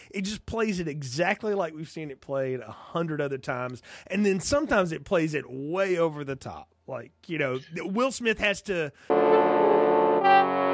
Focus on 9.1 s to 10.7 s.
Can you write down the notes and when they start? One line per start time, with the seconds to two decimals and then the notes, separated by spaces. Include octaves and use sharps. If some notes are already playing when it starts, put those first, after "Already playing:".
Already playing: F#2 D3 F3 A3
9.27 A4
9.58 G#4
10.21 F#2 C#3 F#3 G4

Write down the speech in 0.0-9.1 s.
It just plays it exactly like we've seen it played a hundred other times, and then sometimes it plays it way over the top. Like, you know, Will Smith has to